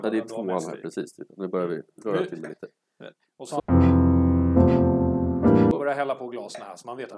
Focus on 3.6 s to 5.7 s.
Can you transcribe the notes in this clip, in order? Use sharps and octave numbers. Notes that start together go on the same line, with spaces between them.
F2 C3 E3
E2 C3 F3 A3 C4
A2 E3 G3 A#3 D4